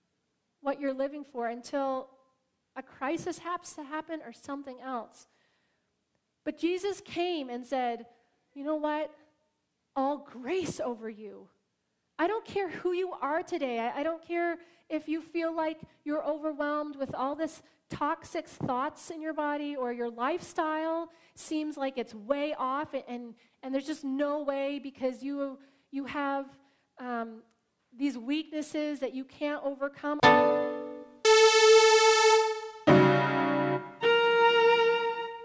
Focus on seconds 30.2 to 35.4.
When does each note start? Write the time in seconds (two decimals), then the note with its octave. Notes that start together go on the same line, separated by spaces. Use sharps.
30.23 B3 D4 A4
31.25 A4
32.87 C#3 F#3 G3 D#4
34.03 A#4 A#5